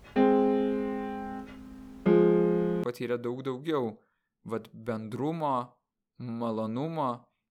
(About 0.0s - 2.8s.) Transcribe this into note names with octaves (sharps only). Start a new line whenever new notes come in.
G#3 C4
F3 G#3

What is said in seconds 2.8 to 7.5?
patyrę daug daugiau, va bendrumo, malonumo,